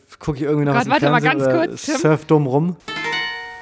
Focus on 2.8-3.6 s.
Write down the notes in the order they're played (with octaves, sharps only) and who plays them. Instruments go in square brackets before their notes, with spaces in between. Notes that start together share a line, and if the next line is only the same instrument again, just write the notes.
[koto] A4
F4
A#4
F#5